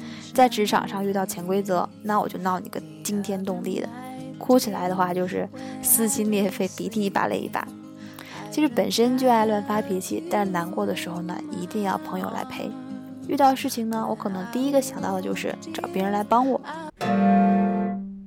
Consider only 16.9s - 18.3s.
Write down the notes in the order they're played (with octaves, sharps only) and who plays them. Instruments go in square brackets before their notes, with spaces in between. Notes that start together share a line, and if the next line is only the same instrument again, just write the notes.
[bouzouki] A#2 F3 A3 [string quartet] G3